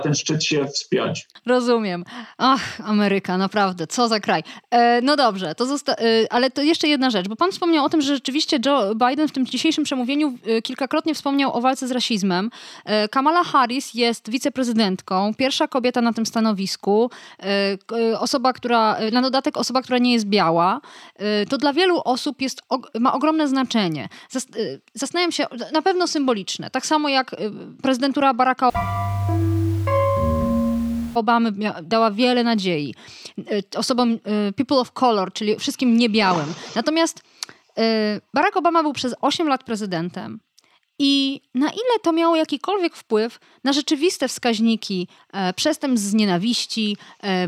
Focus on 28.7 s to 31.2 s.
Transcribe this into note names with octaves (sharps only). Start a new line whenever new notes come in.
G2 F5 B5 D6
E4
C#5 C6
D#2
D2 A#3